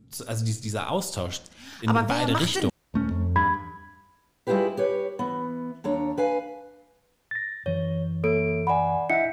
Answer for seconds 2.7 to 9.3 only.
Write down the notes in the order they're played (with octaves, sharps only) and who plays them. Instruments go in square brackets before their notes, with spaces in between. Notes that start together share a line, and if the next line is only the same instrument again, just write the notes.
[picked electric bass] D#1 A3 C#4
F2
[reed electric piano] E2 B5 G#6 [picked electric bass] G2
[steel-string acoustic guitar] G3 G#3 E4 F4 G4 B4
G4 B4 C#5
E3 B3
D#2 D4 C#5 A#5
B4 F5 G#5
[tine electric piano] A6 A#6
[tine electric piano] F#2 E3 [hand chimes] C#5
[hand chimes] A#3 C#5 D7 [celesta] A4
[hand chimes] D5 F#5 [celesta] G#5 B5
[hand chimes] D4 E4 B6 [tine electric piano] D#5 E5 F#5 [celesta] C#7